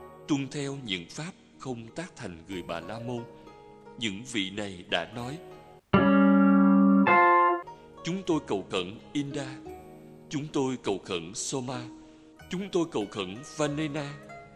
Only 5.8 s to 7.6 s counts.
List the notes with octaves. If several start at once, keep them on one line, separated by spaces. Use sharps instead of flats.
G3 C#4
F4 C5 A5